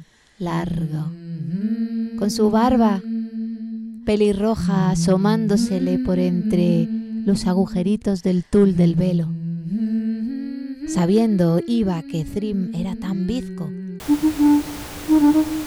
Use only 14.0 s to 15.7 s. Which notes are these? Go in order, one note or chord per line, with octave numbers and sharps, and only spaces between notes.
D4
D#4
D4
D#4
D4
D#4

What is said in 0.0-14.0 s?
largo, con su barba pelirroja asomándosele por entre los agujeritos del tul del velo. Sabiendo iba que Thrym era tan bizco